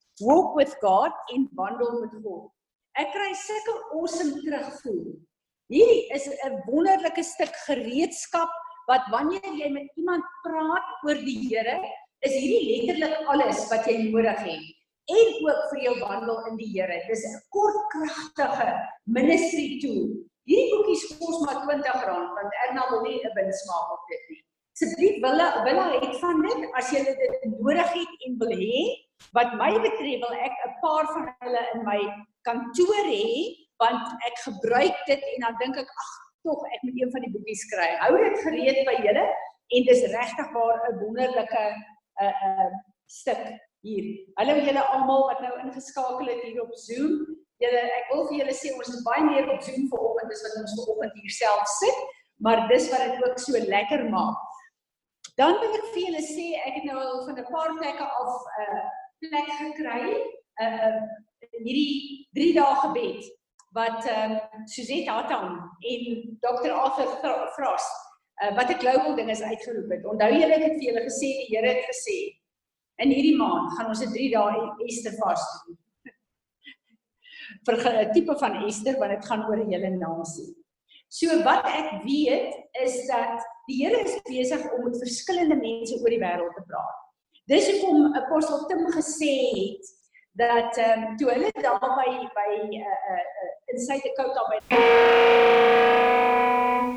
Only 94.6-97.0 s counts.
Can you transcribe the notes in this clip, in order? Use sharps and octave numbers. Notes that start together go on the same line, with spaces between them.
B3 A#4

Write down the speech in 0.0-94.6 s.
Walk with God en Wandel met God. Ek kry sulke awesome terugvoer. Hierdie is 'n wonderlike stuk gereedskap wat wanneer jy met iemand praat oor die Here, is hierdie letterlik alles wat jy nodig het en ook vir jou wandel in die Here. Dis 'n kort kragtige ministry tool. Hierdie boekies kos maar R20 want Erna wil nie 'n wins maak op dit nie. Asseblief wille wille het van dit as jy dit nodig het en wil hê, wat my betref wil ek 'n paar van hulle in my kantoor hê want ek gebruik dit en dan dink ek ag tog ek moet een van die boekies kry. Hou dit gereed by julle en dis regtig waar 'n wonderlike 'n uh, 'n uh, stuk hier. Hallo julle almal wat nou ingeskakel het hier op Zoom. Julle ek wil vir julle sê ons is baie meer op Zoom vanoggend as wat ons vanoggend hier self sit, maar dis wat dit ook so lekker maak. Dan wil ek vir julle sê ek het nou van 'n paar plekke af 'n uh, plek gekry, 'n uh, uh, hierdie 3 dae gebed wat ehm um, Suzette Hatton en Dr. Arthur Frost uh, wat 'n global ding is uitgeroep het. Onthou julle het vir julle gesê die Here het gesê In hierdie maand gaan ons 'n 3 dae Ester vas doen. Vir 'n tipe van Ester wat dit gaan oor 'n hele nasie. So wat ek weet is dat die Here is besig om met verskillende mense oor die wêreld te praat. Dis hoekom apostel Tim gesê het dat ehm um, toe hulle daar by by 'n uh, uh, uh, in Suid-Dakota by